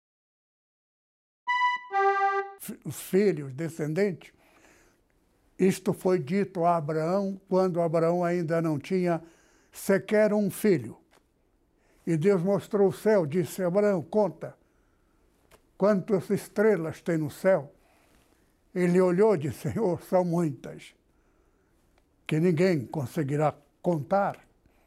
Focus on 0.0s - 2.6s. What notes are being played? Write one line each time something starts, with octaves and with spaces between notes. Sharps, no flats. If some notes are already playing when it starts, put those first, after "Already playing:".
B5
G4